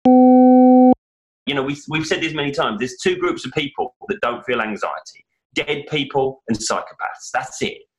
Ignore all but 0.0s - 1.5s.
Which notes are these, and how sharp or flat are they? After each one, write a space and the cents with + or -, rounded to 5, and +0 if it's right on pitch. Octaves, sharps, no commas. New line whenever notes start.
B3 +45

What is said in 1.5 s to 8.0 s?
You know, we we've said this many times. There's two groups of people that don't feel anxiety: dead people and psychopaths. That's it.